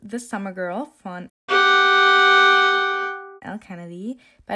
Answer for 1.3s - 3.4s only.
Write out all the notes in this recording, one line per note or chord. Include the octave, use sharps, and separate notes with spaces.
G4 F#5